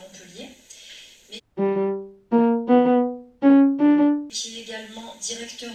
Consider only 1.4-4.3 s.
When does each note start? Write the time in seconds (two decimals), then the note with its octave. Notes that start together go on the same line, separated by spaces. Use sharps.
1.58 G3
2.32 A#3
2.68 B3
3.42 C#4
3.79 D4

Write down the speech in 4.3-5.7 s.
qui est également directeur